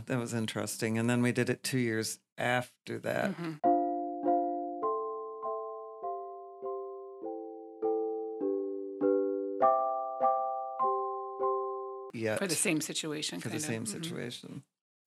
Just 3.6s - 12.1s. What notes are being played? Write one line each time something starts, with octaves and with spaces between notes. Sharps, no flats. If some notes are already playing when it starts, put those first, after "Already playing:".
D4 F4 C5 F5
D4 F4 C5 F5
A4 E5 G5 C6
A4 E5 G5 C6
G4 C5 F5 C6
G4 C5 F5 C6
E4 A4 C5 G5
E4 A4 C5 G5
D4 G4 B4
D4 G4 B4
C5 E5 G5 D6
C5 E5 G5 D6
G4 C5 G5 C6
G4 C5 G5 C6